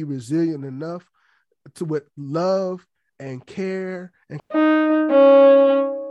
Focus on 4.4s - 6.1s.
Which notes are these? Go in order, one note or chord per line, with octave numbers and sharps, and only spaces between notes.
D#4
C#4